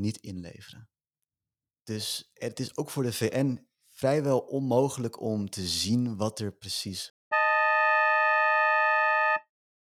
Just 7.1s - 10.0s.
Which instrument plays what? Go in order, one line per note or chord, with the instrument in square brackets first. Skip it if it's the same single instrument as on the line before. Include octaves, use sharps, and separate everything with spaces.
[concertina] D#5 A5